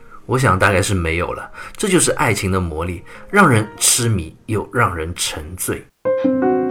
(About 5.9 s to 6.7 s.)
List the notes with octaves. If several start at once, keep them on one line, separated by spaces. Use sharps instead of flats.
C5
C4
F#4